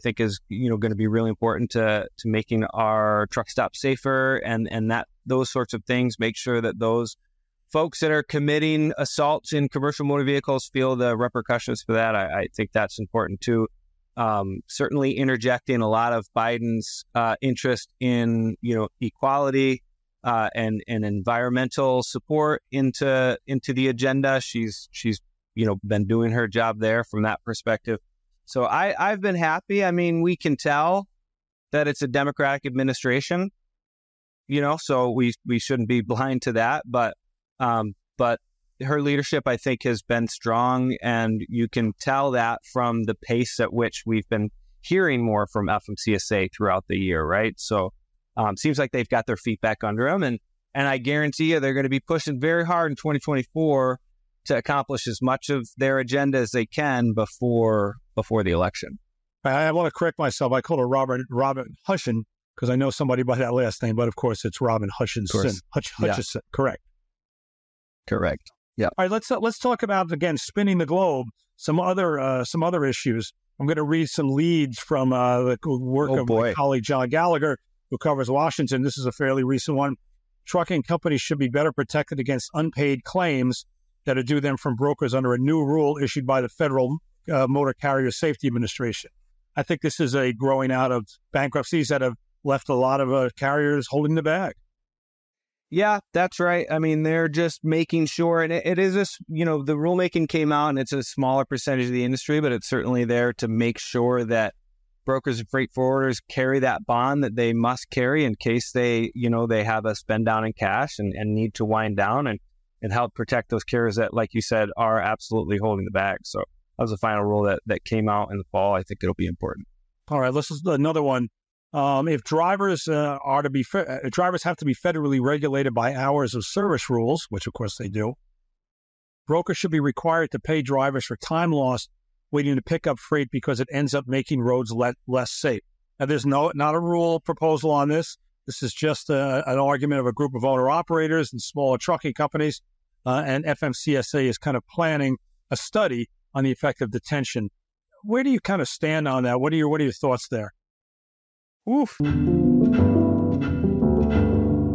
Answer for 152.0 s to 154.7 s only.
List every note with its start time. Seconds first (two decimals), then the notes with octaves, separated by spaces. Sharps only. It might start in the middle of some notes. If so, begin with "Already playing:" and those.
Already playing: D3
152.09 E1
152.27 F3
152.43 E2
152.61 A3
152.78 G2
152.95 E4
153.12 E3
153.30 C#3
153.47 E1
153.64 G3
153.82 D2
153.98 A3
154.15 G2
154.33 G2
154.50 D3